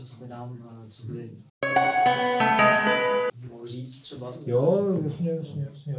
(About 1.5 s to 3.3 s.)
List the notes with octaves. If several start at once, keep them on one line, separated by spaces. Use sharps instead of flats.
C#5
F#5
B3
A3
G#3
B4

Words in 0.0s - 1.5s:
co by nám, eh, co by